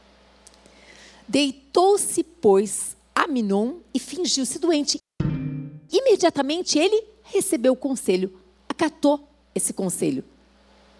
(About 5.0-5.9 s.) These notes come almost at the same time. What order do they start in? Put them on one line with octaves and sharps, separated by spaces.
D3 F3 C4 D#3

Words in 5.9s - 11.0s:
Imediatamente ele recebeu o conselho, acatou esse conselho.